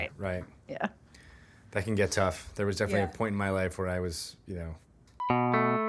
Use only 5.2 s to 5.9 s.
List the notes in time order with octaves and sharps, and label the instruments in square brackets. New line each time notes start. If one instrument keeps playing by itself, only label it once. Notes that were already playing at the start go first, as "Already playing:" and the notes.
Already playing: [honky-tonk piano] B5
[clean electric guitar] B2
A3